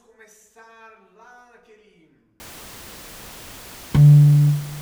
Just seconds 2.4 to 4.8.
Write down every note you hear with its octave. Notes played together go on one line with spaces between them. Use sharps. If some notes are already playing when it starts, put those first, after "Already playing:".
D3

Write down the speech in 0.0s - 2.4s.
começar lá naquele.